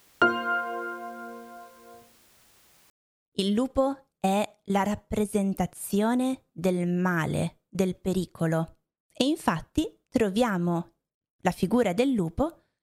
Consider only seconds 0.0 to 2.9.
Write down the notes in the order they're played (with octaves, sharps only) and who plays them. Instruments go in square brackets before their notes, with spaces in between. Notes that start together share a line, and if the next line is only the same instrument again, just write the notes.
[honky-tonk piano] A#3 F4 C5 [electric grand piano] F6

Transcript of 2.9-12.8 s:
Il lupo è la rappresentazione del male, del pericolo e infatti troviamo la figura del lupo